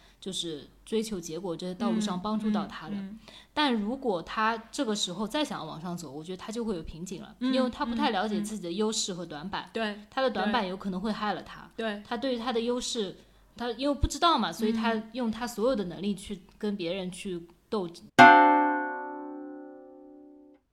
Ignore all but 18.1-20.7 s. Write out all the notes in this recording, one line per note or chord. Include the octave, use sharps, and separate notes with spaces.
C4 D4 F#4 C5 F5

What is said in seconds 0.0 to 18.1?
就是追求结果这些道路上帮助到他的。但如果他这个时候再想要往上走，我觉得他就会有瓶颈了，因为他不太了解自己的优势和短板。对，他的短板有可能会害了他。对，他对于他的优势，他因为不知道嘛，所以他用他所有的能力去跟别人去。斗